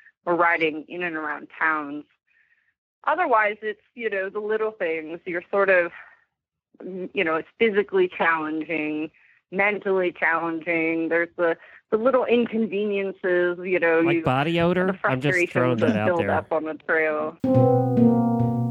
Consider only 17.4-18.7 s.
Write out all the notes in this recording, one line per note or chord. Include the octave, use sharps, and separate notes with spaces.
C4
B2 B3
A#3
B2